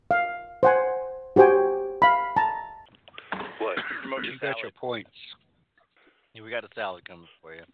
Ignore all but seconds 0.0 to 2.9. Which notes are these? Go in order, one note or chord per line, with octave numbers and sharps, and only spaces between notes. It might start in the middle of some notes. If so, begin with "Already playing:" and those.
F5
C5 F#5 G#5
F#4 G4 C5 G5 G#5
F5 B5
A5 A#5